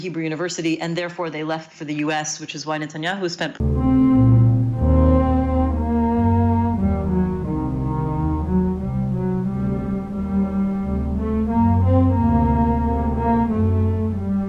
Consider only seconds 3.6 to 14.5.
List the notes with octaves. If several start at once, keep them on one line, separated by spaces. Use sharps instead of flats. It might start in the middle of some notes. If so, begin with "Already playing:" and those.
Already playing: D2 C3
C4
C2 A#2
D#2 C4
D#2
A#3
F#2
D#2 G3
F#3
C2 C3 D#3
D#3
D#2
F#3
C2 C3 G3
F#3
D2 C3 G3
D#2 G3
D2 C3
A3
F#2 A#3
C4
D2 C3 A#3
D2 C3
A#3
F#2 A3
G3